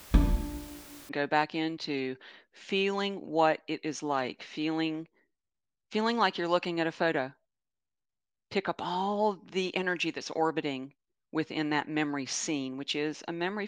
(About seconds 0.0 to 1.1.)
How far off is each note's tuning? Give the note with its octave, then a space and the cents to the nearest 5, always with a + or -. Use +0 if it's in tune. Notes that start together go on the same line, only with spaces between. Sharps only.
D4 +0 F4 +0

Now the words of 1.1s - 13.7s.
go back into feeling what it is like, feeling, feeling like you're looking at a photo. Pick up all the energy that's orbiting within that memory scene, which is a memory